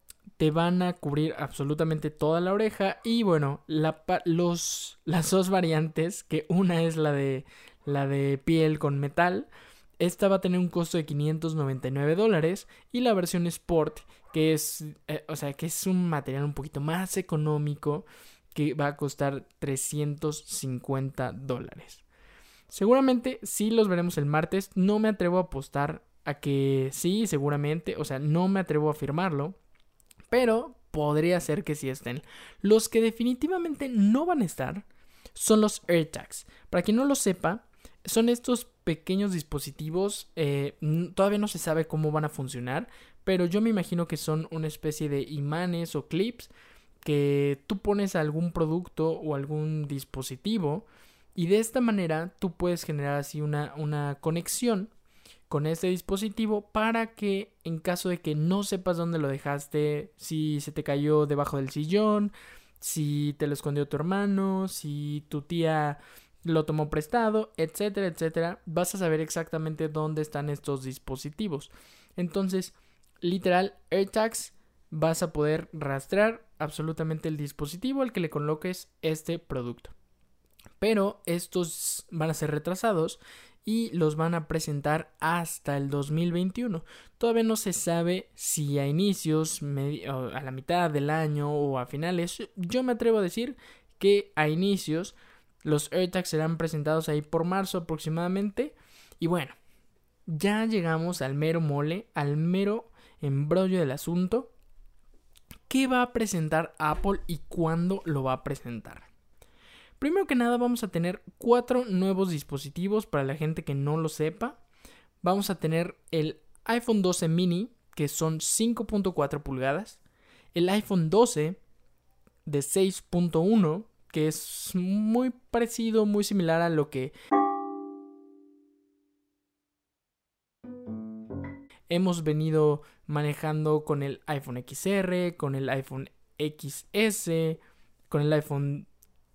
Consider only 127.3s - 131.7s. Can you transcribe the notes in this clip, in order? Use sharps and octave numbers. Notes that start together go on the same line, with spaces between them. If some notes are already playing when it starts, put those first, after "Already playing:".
D4 E4 G4 F5 D6
B3
A2
F#1
B6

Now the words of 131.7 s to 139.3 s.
hemos venido manejando con el iPhone XR, con el iPhone XS, con el iPhone